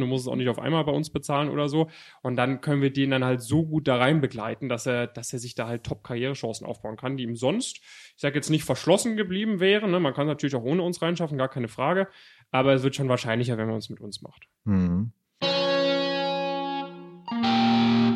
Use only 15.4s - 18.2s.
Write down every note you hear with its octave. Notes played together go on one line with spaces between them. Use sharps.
F3 C#4 B4
A#3 A#5
A#2 G4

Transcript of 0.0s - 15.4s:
Du musst es auch nicht auf einmal bei uns bezahlen oder so. Und dann können wir den dann halt so gut da rein begleiten, dass er, dass er sich da halt Top-Karrierechancen aufbauen kann, die ihm sonst, ich sage jetzt nicht verschlossen geblieben wären. Ne? Man kann natürlich auch ohne uns reinschaffen, gar keine Frage. Aber es wird schon wahrscheinlicher, wenn man es mit uns macht. Mhm.